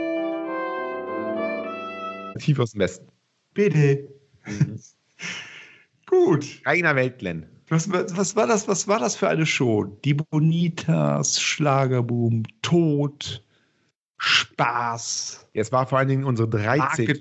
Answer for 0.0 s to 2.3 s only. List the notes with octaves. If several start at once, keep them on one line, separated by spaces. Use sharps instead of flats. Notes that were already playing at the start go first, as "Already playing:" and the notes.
Already playing: E3 D5
G3
G3
F#3 C5
C3
G2
A2 C5
A2
G2
F#2 D5
G2
E5